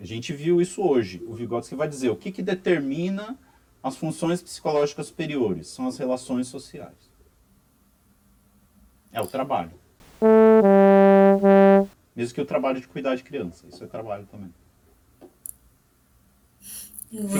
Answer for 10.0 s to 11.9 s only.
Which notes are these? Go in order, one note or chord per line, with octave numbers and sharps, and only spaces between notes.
A3
G3
G3